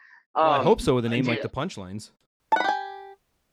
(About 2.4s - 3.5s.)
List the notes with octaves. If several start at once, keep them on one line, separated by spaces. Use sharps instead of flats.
G4 F#5 G#5 A5 B5